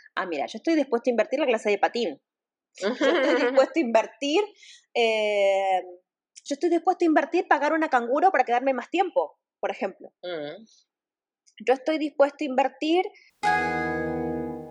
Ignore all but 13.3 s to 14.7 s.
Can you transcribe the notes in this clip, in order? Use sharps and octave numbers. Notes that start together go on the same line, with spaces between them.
E2 D#3 B3 G#4 F#5 G#5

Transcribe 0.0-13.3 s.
Ah, mira, yo estoy dispuesto a invertir la clase de patín. Yo estoy dispuesto a invertir, eh, yo estoy dispuesto a invertir, pagar una canguro para quedarme más tiempo, por ejemplo. Mm. Yo estoy dispuesto a invertir